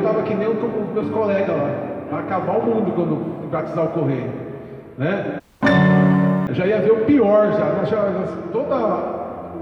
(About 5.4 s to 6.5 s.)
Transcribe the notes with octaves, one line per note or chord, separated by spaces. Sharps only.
F#2 D3 F#3 D5 A6